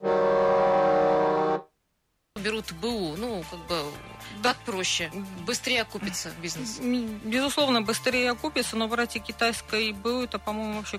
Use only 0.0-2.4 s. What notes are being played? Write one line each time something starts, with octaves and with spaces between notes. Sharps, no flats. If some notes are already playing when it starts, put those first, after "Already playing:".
D#3 F#3 G3